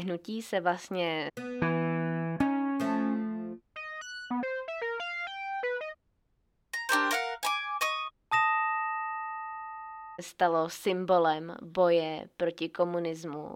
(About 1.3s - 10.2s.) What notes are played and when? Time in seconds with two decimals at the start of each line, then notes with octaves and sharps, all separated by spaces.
1.37 B3
1.62 E3
2.40 C#4 D#4
2.80 F3 A3
3.76 D#5
4.01 F#6
4.31 B3
4.43 C5
4.68 E5
4.82 A#4
5.00 F5
5.27 G5
5.63 B4
5.81 D#5
6.73 A#5
6.89 D4 G4 A#4 C5
7.11 A#4 F5 F#5
7.43 G#5 B5 D6
7.81 D#5 C#6 D#6
8.31 A5 D#6 A#6 E7